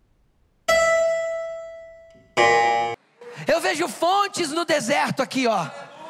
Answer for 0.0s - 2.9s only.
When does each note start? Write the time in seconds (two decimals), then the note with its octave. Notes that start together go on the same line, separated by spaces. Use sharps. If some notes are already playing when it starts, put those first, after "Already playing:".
0.69 E5
2.37 A#2